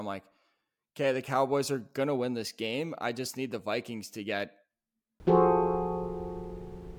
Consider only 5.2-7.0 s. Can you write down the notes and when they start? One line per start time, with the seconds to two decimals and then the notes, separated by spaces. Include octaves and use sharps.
5.27 F3 F#4 G#4 A4 C5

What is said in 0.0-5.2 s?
like, okay, the Cowboys are gonna win this game. I just need the Vikings to get